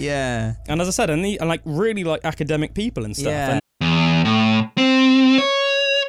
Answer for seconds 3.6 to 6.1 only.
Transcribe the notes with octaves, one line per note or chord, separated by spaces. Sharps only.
E2
A2
C4
C#5